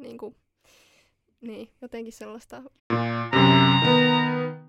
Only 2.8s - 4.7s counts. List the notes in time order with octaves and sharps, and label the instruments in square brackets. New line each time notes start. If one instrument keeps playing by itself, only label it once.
[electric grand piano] A#2
[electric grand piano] F#2 C3 [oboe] A#5
[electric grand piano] D#3 B3